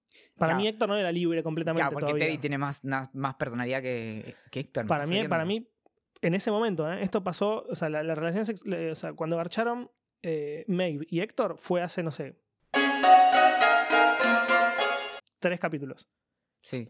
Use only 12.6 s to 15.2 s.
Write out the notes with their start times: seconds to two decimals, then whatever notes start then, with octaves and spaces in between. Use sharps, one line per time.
12.74 C#4 G#4 C#5 G#5
13.03 D#4 F#4 C#5 F#5
13.32 D#4 F#4 C#5 F#5
13.61 D#4 A#4 F5 G#5
13.90 D#4 A#4 F5 G#5
14.19 A#3 F4 C5
14.48 A#3 F4 C5
14.78 G#4 C#5 F5 G#5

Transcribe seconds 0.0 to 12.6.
Para Claro. mí Héctor no era libre completamente Claro, porque todavía. Teddy tiene más, más personalidad que, que Héctor. para mí, para mí, en ese momento, ¿eh? esto pasó, o sea, la, la relación sex- o sea, cuando garcharon eh, Maeve y Héctor fue hace, no sé,